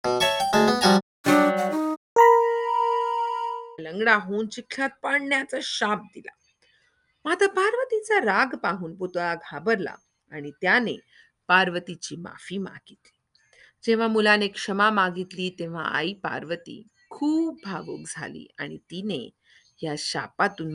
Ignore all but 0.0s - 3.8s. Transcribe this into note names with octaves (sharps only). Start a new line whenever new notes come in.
B2
C#5 E5 A5 C#6
G5
D2 G#3 A5
B3
F3 G3 F#4 G#5 A#5
F#3 G3 D4
F#5
D#4
A#4 A#5 B5